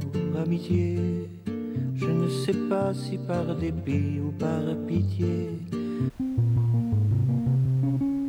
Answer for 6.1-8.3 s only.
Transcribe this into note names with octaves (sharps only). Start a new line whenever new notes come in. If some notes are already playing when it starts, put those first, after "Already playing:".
C4
A#2
A#2
A#3
G#2
C3
A#3
C3
C3
C#4
C#4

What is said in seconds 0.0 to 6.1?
amitié, je ne sais pas si par dépit ou par pitié,